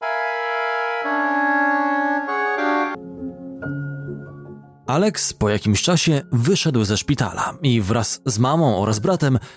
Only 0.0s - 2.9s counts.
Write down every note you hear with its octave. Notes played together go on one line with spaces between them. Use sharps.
A#4 E5 F5 G#5 B5
C#4 D4 C#5
G#4 C#5 F#5 C#6
D4 F#4 G4 F5 G5 D6